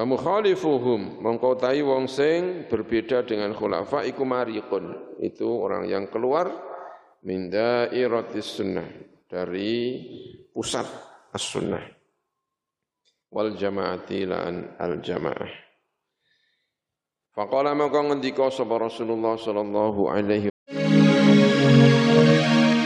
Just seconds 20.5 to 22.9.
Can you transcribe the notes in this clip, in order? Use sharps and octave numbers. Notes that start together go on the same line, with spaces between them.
D#3 G#3 C#4 C#5
C#5
C#3 A#3 C#4
D#3 A#3 D#4 C#5
A#4
A#3 D#4